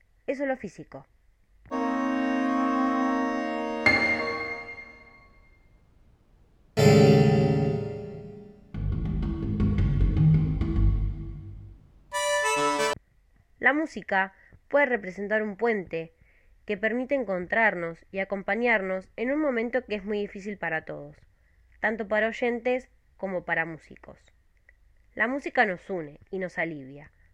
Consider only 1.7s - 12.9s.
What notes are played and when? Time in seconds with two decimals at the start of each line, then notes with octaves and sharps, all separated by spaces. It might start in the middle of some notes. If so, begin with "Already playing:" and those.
1.71 A#3 C4 D#4 C#5
3.86 C7
6.77 A1 D#2 C#3 G3 G#3 A4
8.74 G1
8.92 E3
9.05 G3
9.22 E4
9.42 G#1
9.60 G2
9.78 F#1
10.00 D#4
10.17 D#3
10.34 C4
10.61 E4
10.76 G1
12.14 D5 B5
12.44 A4 B5
12.57 D3
12.78 A3 D5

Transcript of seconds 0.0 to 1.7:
es solo físico.